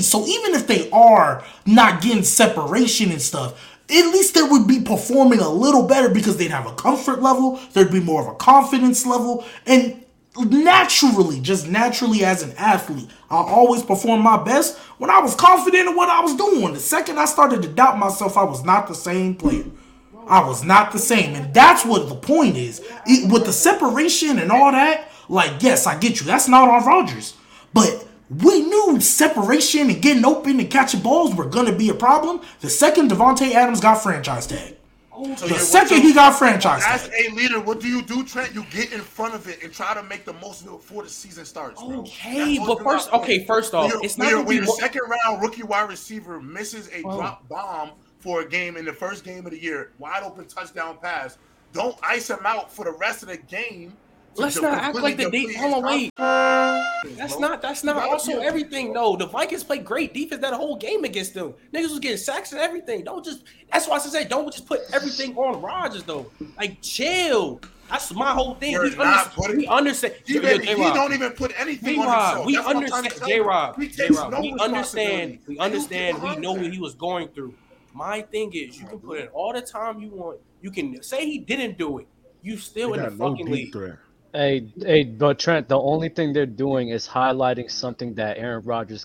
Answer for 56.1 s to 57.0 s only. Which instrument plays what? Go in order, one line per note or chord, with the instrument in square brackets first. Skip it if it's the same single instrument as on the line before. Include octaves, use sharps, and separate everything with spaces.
[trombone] C4 [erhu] F5